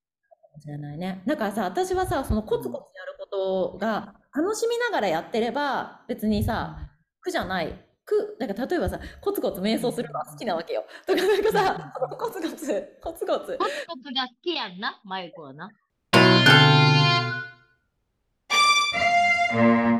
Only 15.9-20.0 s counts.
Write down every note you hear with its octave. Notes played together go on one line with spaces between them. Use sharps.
B2 F#3 E4 F4
D3 C4 A4 G5 A5 F6 F#6
D6
F5
A#2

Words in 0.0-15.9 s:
もしれないね。だからさ、私はさ、そのコツコツやることが楽しみながらやってれば、別にさ、苦じゃない。苦、なんか例えばさ、コツコツ瞑想するのは好きなわけよ。とかなんかさ、コツコツ、コツコツ。コツコツが好きやんな、マユコはな。